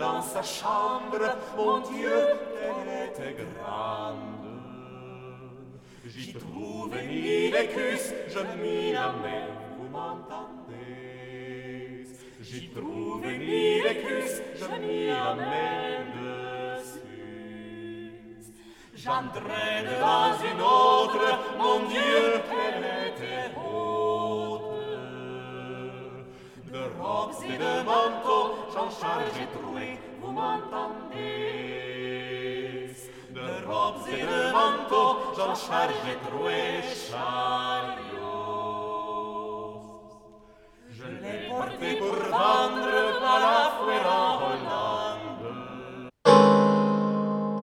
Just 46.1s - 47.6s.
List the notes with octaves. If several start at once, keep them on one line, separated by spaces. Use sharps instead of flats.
D#3 G#3 C4 C#4 A4 B4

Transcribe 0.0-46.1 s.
dans sa chambre, mon Dieu, qu'elle était grande. J'y trouve mille écus, je m'y amène, vous m'entendez? J'y trouve mille écus, je m'y amène. J'entraîne dans une autre, mon Dieu, qu'elle était haute. De robes et de manteaux, j'en charge troué, vous m'entendez De robes et de manteaux, j'en charge troué chariot. Je l'ai porté pour vendre à la en Hollande